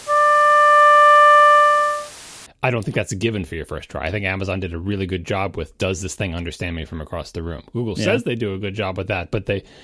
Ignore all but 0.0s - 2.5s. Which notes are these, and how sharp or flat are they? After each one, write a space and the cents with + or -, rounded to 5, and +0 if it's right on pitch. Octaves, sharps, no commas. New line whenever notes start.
D5 +15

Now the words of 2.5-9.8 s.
I don't think that's a given for your first try. I think Amazon did a really good job with does this thing understand me from across the room? Google yeah. says they do a good job with that, but they